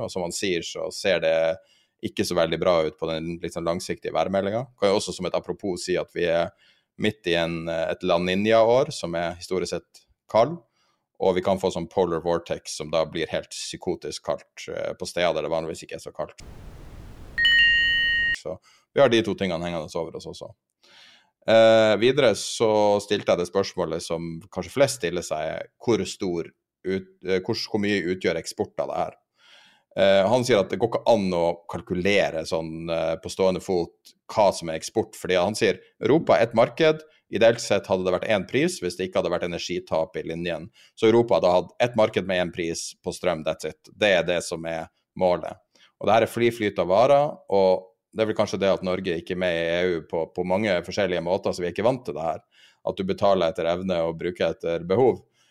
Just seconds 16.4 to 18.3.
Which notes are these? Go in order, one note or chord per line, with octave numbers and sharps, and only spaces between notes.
A#6
F#7
A#6
F7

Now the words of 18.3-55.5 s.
Så vi har de to tingene hengende over oss også. Uh, videre så stilte jeg det spørsmålet som kanskje flest stiller seg, hvor stor ut, eh, hvor, hvor, mye utgjør eksport av det her? Eh, han sier at det går ikke an å kalkulere sånn eh, på stående fot hva som er eksport, fordi han sier Europa er et marked Ideelt sett hadde det vært én pris hvis det ikke hadde vært energitap i linjen. Så Europa hadde hatt ett marked med én pris på strøm, that's it. Det er det som er målet. Og det her er fri flyt av varer, og det er vel kanskje det at Norge ikke er med i EU på, på mange forskjellige måter, så vi er ikke vant til det her. At du betaler etter evne og bruker etter behov.